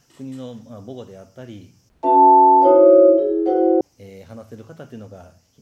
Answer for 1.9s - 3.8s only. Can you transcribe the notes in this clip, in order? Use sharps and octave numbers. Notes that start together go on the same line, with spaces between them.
C#4 F#4 B4 E5 A5
D#4 E4 F#4 C5 C#5 E5
E4 G#4
E4 F#4 B4 C5 F#5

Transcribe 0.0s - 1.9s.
国の母語であったり、